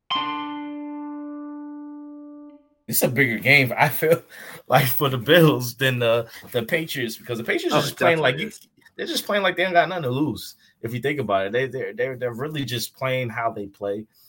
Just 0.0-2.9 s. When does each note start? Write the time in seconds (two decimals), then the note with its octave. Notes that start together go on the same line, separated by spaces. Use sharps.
0.12 D4 C6